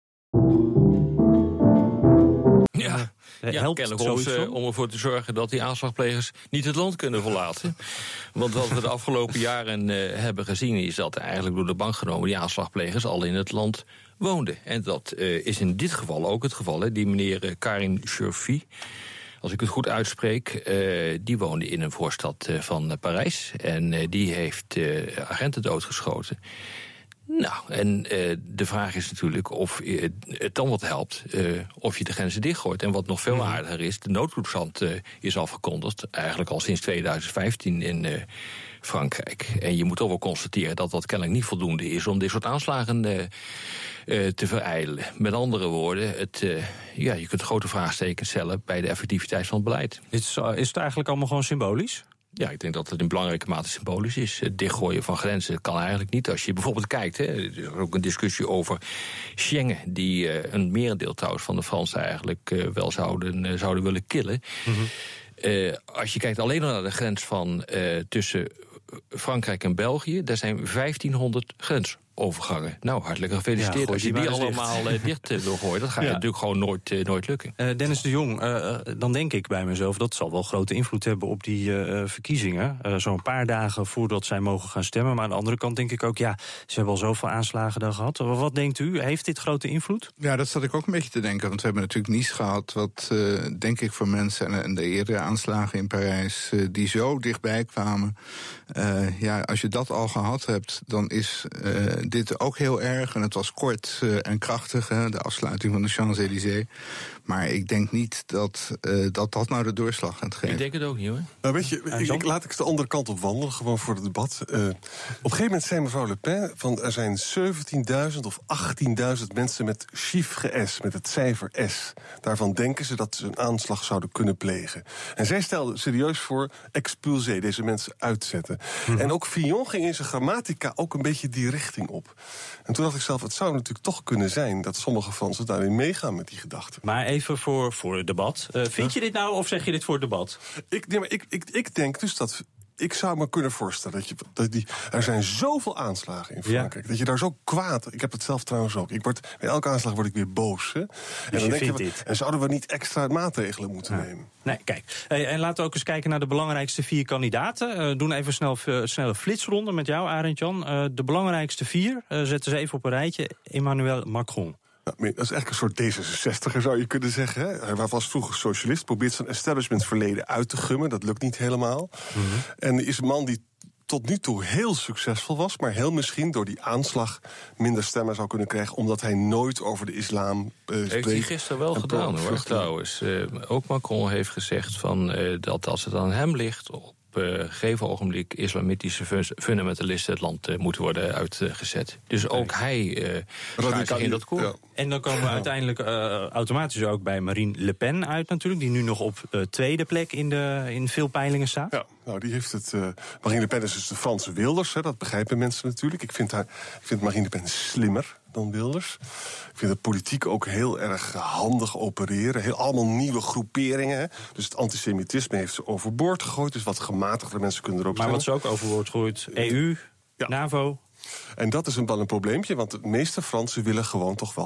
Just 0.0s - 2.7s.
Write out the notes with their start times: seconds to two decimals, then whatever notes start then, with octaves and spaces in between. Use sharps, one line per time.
0.33 C2 A#2 F3 A#3
0.75 D2 C3 G3
1.18 E2 E3 A3 E4
1.60 A#2 F3 A3 D4
2.02 E1 E2 C3 E3
2.44 C3 G3 A#3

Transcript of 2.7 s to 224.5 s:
Ja, ja helpt kennelijk om, ervoor te zorgen dat die aanslagplegers niet het land kunnen verlaten. Want wat we de afgelopen jaren eh, hebben gezien is dat eigenlijk door de bank genomen die aanslagplegers al in het land woonden. En dat eh, is in dit geval ook het geval. Hè. Die meneer Karin Churfi, als ik het goed uitspreek, eh, die woonde in een voorstad eh, van Parijs. En eh, die heeft agenten doodgeschoten. Nou, en eh, de vraag is natuurlijk of eh, het dan wat helpt eh, of je de grenzen dichtgooit. En wat nog veel Mhm. aardiger is, de noodtoestand is afgekondigd, eigenlijk al sinds 2015 in Frankrijk. En je moet toch wel constateren dat dat kennelijk niet voldoende is om dit soort aanslagen te verijdelen. Met andere woorden, het, ja, je kunt grote vraagtekens stellen bij de effectiviteit van het beleid. Is, is het eigenlijk allemaal gewoon symbolisch? Ja, ik denk dat het in belangrijke mate symbolisch is. Het dichtgooien van grenzen kan eigenlijk niet. Als je bijvoorbeeld kijkt, hè, er is ook een discussie over Schengen... die eh, een merendeel trouwens van de Fransen eigenlijk eh, wel zouden, eh, zouden willen killen. Eh, als je kijkt alleen al naar de grens van tussen Frankrijk en België... daar zijn 1500 grensovergangen. Nou, hartelijk gefeliciteerd. Ja, gooi als je die die dicht. allemaal eh, dicht eh, wil gooien... dat gaat Ja. natuurlijk gewoon nooit, eh, nooit lukken. Eh, Dennis de Jong, eh, dan denk ik bij mezelf... dat zal wel grote invloed hebben op die eh, verkiezingen. Eh, Zo'n paar dagen voordat zij mogen gaan stemmen. Maar aan de andere kant denk ik ook... ja, ze hebben al zoveel aanslagen dan gehad. Wat wat denkt u? Heeft dit grote invloed? Ja, dat zat ik ook een beetje te denken. Want we hebben natuurlijk niets gehad wat, eh, denk ik, voor mensen... en, en de eerdere aanslagen in Parijs, die zo dichtbij kwamen. Eh, ja, als je dat al gehad hebt, dan is eh, dit ook heel erg. En het was kort en krachtig, hè, de afsluiting van de Champs-Élysées. Maar ik denk niet dat, dat dat nou de doorslag gaat geven. Ik denk het ook niet hoor. Nou, weet je, ik, ik, laat ik de andere kant op wandelen, gewoon voor het debat. op een gegeven moment zei mevrouw Le Pen: van er zijn 17.000 of 18.000 mensen met chiffre S, met het cijfer S. Daarvan denken ze dat ze een aanslag zouden kunnen plegen. En zij stelde serieus voor expulsé, deze mensen uitzetten. Mhm. En ook Fillon ging in zijn grammatica ook een beetje die richting op. En toen dacht ik zelf, het zou natuurlijk toch kunnen zijn dat sommige Fransen daarin meegaan met die gedachten. Maar even voor, voor het debat. Uh, vind je dit nou of zeg je dit voor het debat? Ik, nee, maar ik, ik, ik denk dus dat ik zou me kunnen voorstellen dat je. Dat die, er zijn zoveel aanslagen in Frankrijk. Dat je daar zo kwaad. Ik heb het zelf trouwens ook. Ik word, bij elke aanslag word ik weer boos. Hè? Dus en dan denk je, en zouden we niet extra maatregelen moeten nemen? Nee, kijk. en laten we ook eens kijken naar de belangrijkste vier kandidaten. Uh, doen even snel uh, snelle flitsronde met jou, Arend Jan. Uh, de belangrijkste vier. zetten ze even op een rijtje. Emmanuel Macron. Nou, dat is eigenlijk een soort D66er, zou je kunnen zeggen. Hè? Hij was vroeger socialist, probeert zijn establishmentverleden uit te gummen. Dat lukt niet helemaal. Mm -hmm. En is een man die tot nu toe heel succesvol was, maar heel misschien door die aanslag minder stemmen zou kunnen krijgen, omdat hij nooit over de islam uh, spreekt. Heeft hij gisteren wel gedaan hoor, trouwens. Uh, ook Macron heeft gezegd van, uh, dat als het aan hem ligt op uh, gegeven ogenblik islamitische fundamentalisten het land uh, moeten worden uitgezet. Dus ook hij uh, gaat zich in dat koor. Ja. En dan komen we uiteindelijk automatisch ook bij Marine Le Pen uit natuurlijk... die nu nog op tweede plek in, de, in veel peilingen staat. Ja, nou die heeft het... Marine Le Pen is dus de Franse Wilders, hè, dat begrijpen mensen natuurlijk. Ik vind, haar, ik vind Marine Le Pen slimmer dan Wilders. Ik vind het politiek ook heel erg handig opereren. Heel, allemaal nieuwe groeperingen. Dus het antisemitisme heeft ze overboord gegooid. Dus wat gematigde mensen kunnen er ook Maar wat ze ook overboord gegooid, EU, ja. NAVO... En dat is een, wel een probleempje, want de meeste Fransen willen gewoon toch wel